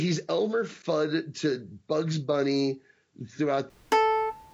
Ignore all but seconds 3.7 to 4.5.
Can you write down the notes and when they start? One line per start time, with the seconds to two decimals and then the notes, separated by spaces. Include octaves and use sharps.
3.92 A4